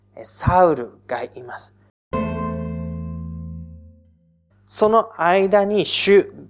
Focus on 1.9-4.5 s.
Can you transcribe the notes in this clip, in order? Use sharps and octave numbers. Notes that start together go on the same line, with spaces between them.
E2 A3 C5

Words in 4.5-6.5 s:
その間に主